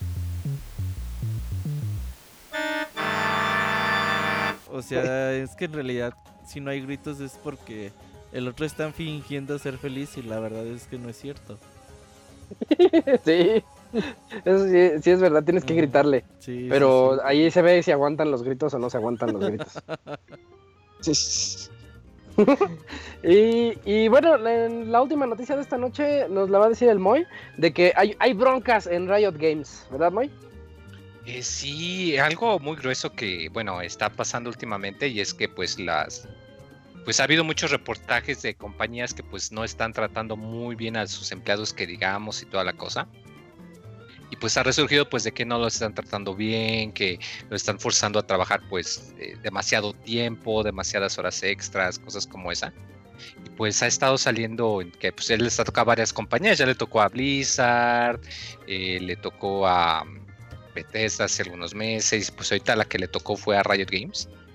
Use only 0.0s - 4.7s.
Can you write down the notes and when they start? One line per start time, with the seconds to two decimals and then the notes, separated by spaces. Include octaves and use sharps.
0.01 F2
0.16 F2
0.45 C#3
0.59 D1
0.79 F#2
0.97 A#1
1.22 A2
1.38 A#1
1.52 F#2
1.65 D3
1.82 G#2
1.97 B1
2.53 D4 D#4 A6
2.96 G2 D#3 A3 D6 A6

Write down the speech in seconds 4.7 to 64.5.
O sea, es que en realidad si no hay gritos es porque el otro está fingiendo ser feliz y la verdad es que no es cierto. sí. Eso sí, es verdad, tienes que gritarle. pero ahí se ve si aguantan los gritos o no se aguantan los gritos. y, y, bueno, la, última noticia de esta noche nos la va a decir el Moy, de que hay, hay broncas en Riot Games, ¿verdad Moy? Eh, sí, algo muy grueso que, bueno, está pasando últimamente y es que pues las... Pues ha habido muchos reportajes de compañías que pues no están tratando muy bien a sus empleados que digamos y toda la cosa y pues ha resurgido pues de que no lo están tratando bien, que lo están forzando a trabajar pues eh, demasiado tiempo, demasiadas horas extras, cosas como esa. Y pues ha estado saliendo en que pues él les ha tocado a varias compañías, ya le tocó a Blizzard, eh, le tocó a Bethesda hace algunos meses, pues ahorita la que le tocó fue a Riot Games.